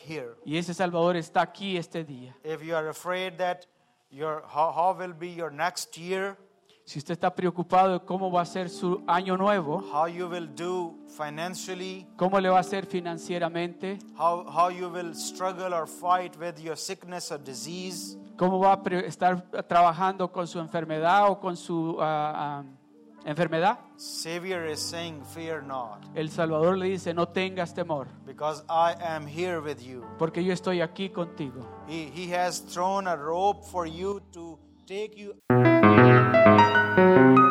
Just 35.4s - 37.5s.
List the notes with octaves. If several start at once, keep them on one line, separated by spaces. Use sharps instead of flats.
B2
E4
G#2
B2
E6
E5
G#2
A#5
F#6
F#3
C3
D#6